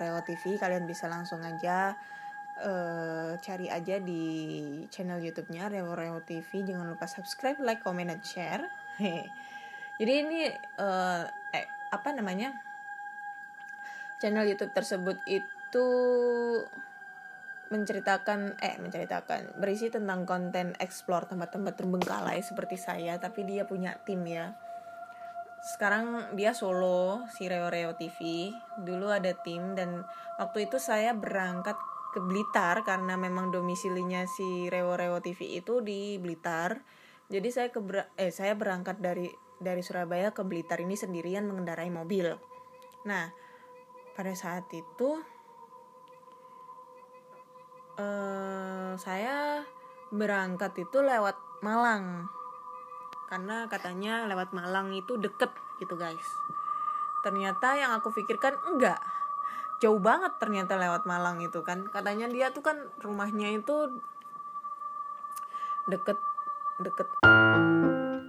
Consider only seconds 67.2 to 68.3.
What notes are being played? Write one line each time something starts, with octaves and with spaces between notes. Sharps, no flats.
A2 F6
E3
C4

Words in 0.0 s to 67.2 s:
Rewo TV kalian bisa langsung aja uh, cari aja di channel YouTube-nya Rewo Rewo TV jangan lupa subscribe like comment dan share. Jadi ini uh, eh, apa namanya channel YouTube tersebut itu menceritakan eh menceritakan berisi tentang konten explore tempat-tempat terbengkalai seperti saya tapi dia punya tim ya. Sekarang dia solo si Reo Reo TV dulu ada tim dan waktu itu saya berangkat ke Blitar karena memang domisilinya si Reo Reo TV itu di Blitar. Jadi saya ke eh saya berangkat dari dari Surabaya ke Blitar ini sendirian mengendarai mobil. Nah pada saat itu uh, saya berangkat itu lewat Malang. Karena katanya lewat Malang itu deket gitu guys. Ternyata yang aku pikirkan enggak. Jauh banget ternyata lewat Malang itu kan. Katanya dia tuh kan rumahnya itu deket deket